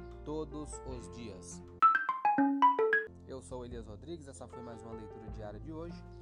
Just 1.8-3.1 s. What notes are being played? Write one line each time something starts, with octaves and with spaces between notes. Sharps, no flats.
E6
G6
C6
G#5
C#4
B5
A4
G#6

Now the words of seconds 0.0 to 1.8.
todos os dias.